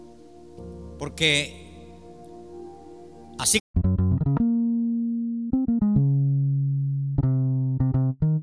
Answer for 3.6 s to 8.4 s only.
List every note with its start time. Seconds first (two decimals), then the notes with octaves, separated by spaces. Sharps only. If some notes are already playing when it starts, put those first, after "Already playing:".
3.76 F2
3.84 F#2
3.98 F#2
4.11 C3
4.21 D#3
4.26 C#3
4.40 A#3
5.53 C4
5.68 A#3
5.82 G#3
5.96 C#3
7.18 C#3
7.23 C3
7.80 C3
7.94 C3
8.22 D#3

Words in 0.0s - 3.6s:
porque Así